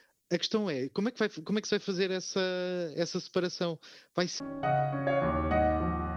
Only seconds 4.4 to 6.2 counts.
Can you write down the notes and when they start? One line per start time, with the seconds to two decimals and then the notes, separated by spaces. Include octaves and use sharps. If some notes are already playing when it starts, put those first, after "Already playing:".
Already playing: D#3 C#4
4.63 C#3 D#5 F#5
4.92 C#4
5.07 C#5 F5
5.22 D#2
5.51 G#2 D#5 F#5
5.80 F3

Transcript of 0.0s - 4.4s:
a questão é como é que vai, como é que se vai fazer essa, essa separação? Vai,